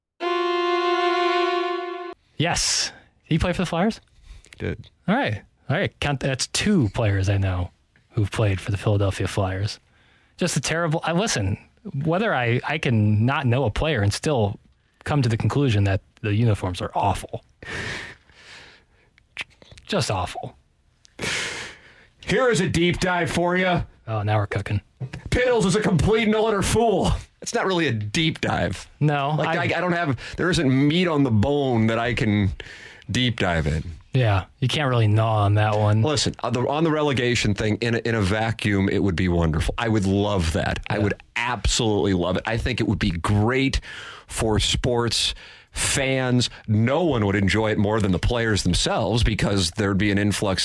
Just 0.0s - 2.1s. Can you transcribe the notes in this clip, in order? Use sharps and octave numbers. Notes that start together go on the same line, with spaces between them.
F4 F#4